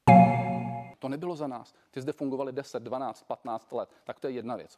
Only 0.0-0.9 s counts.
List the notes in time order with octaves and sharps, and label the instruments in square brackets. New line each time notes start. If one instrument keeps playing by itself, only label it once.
[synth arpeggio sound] B2 F#3 A#3 F5 G#5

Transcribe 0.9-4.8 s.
To nebylo za nás. Ty zde fungovali 10, 12, 15 let. Tak to je jedna věc.